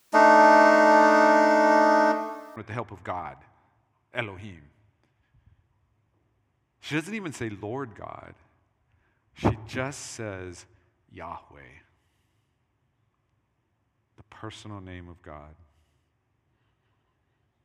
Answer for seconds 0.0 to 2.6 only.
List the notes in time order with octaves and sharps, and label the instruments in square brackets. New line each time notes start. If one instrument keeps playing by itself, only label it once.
[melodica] A3 D4 D#4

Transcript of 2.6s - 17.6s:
with the help of God, Elohim. She doesn't even say Lord God. She just says Yahweh, the personal name of God.